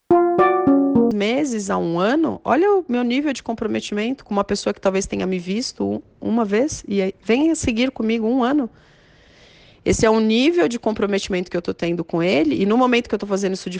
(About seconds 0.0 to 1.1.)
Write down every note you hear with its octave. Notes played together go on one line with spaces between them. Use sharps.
F4
F#4 D5
C#4
A#3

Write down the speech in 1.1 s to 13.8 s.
meses a um ano. Olha o meu nível de comprometimento com uma pessoa que talvez tenha me visto uma vez e venha seguir comigo um ano. Esse é um nível de comprometimento que eu estou tendo com ele, e no momento que eu estou fazendo isso de